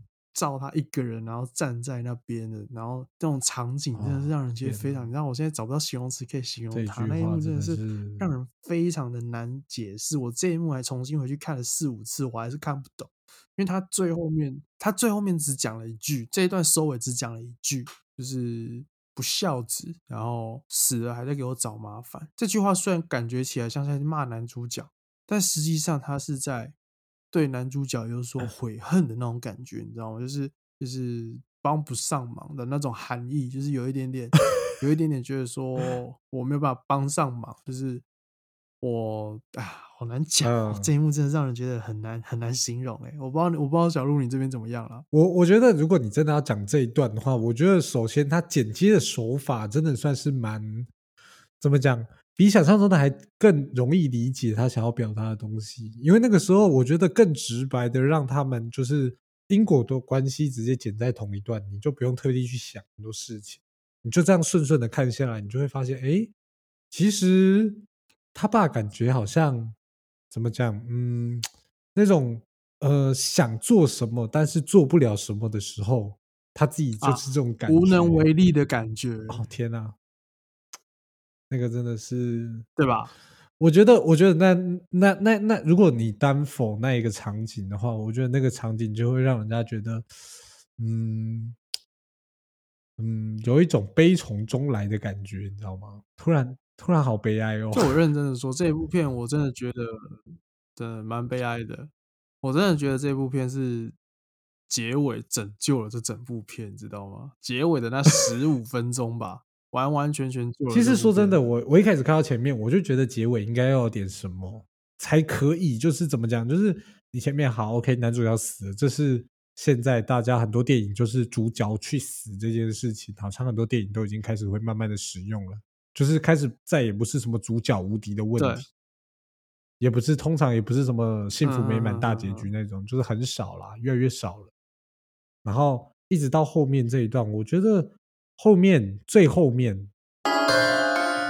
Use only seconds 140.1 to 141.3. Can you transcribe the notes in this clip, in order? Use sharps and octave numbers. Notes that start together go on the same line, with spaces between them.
C#4 D4 E4 G#4 D#6 F6 B6
C5 F#6 A6
F5 G#5
F4 C#7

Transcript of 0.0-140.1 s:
照他一个人，然后站在那边的，然后这种场景真的是让人觉得非常。你知道，我现在找不到形容词可以形容他那一幕，真的是让人非常的难解释。我这一幕还重新回去看了四五次，我还是看不懂，因为他最后面，他最后面只讲了一句，这一段收尾只讲了一句，就是不孝子，然后死了还在给我找麻烦。这句话虽然感觉起来像在骂男主角，但实际上他是在。对男主角有所悔恨的那种感觉，你知道吗？就是就是帮不上忙的那种含义，就是有一点点，有一点点觉得说我没有办法帮上忙，就是我啊，好难讲。这一幕真的让人觉得很难很难形容。哎，我不知道我不知道小鹿你这边怎么样了？我我觉得如果你真的要讲这一段的话，我觉得首先他剪接的手法真的算是蛮怎么讲？比想象中的还更容易理解他想要表达的东西，因为那个时候我觉得更直白的让他们就是因果的关系直接剪在同一段，你就不用特地去想很多事情，你就这样顺顺的看下来，你就会发现，哎，其实他爸感觉好像怎么讲，嗯，那种呃想做什么但是做不了什么的时候，他自己就是这种感觉，无能为力的感觉。哦天哪！那个真的是对吧？我觉得，我觉得那那那那，如果你单否那一个场景的话，我觉得那个场景就会让人家觉得，嗯嗯，有一种悲从中来的感觉，你知道吗？突然突然好悲哀哦！就我 认真的说，这部片我真的觉得真的蛮悲哀的。我真的觉得这部片是结尾拯救了这整部片，你知道吗？结尾的那十五分钟吧。完完全全做。其实说真的，我我一开始看到前面，我就觉得结尾应该要有点什么才可以。就是怎么讲，就是 你前面好 OK，男主角死了，这是 现在大家很多电影就是主角去死这件事情，好像很多电影都已经开始会慢慢的使用了，就是开始再也不是什么主角无敌的问题，也不是通常也不是什么幸福美满大结局那种，就是很少啦，越来越少了。然后一直到后面这一段，我觉得。后面最后面